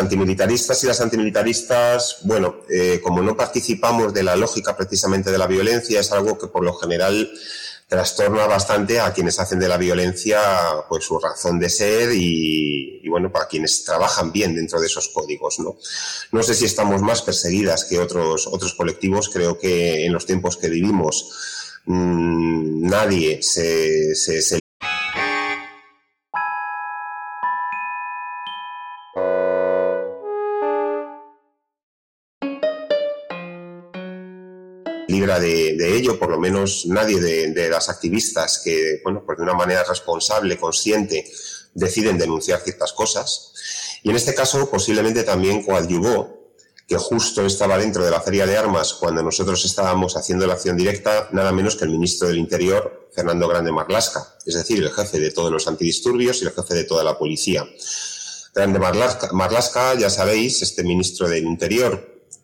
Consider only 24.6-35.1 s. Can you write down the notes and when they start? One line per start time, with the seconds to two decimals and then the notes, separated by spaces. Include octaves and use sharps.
24.81 F#5 G#5 D#6 E6
25.14 D4 G#4 G5 A#5 C#6 A6
26.34 G#5 A5 B5 E6 G#6 D#7
27.43 B5 A6
27.72 D#7
28.47 G7
29.16 F#2 B4
30.23 G#4
30.62 D4
32.42 C#4
32.63 D#5
32.90 D5
33.30 F3
33.94 F#3
34.86 E4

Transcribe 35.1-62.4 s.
libra de, de, ello, por lo menos nadie de, de las activistas que, bueno, pues de una manera responsable, consciente, deciden denunciar ciertas cosas. Y en este caso posiblemente también coadyuvó que justo estaba dentro de la feria de armas cuando nosotros estábamos haciendo la acción directa, nada menos que el ministro del Interior, Fernando Grande Marlasca, es decir, el jefe de todos los antidisturbios y el jefe de toda la policía. Grande Marlasca, Marlasca ya sabéis, este ministro del Interior,